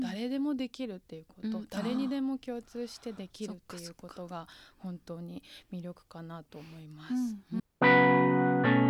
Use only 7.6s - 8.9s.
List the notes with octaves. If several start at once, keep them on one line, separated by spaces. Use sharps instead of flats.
C#3 F#3 B3 F#4 B4
B2 A3 C#4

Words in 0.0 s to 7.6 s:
誰でもできるっていうこと、うん。誰にでも共通してできるっていうことが本当に魅力かなと思います。うん。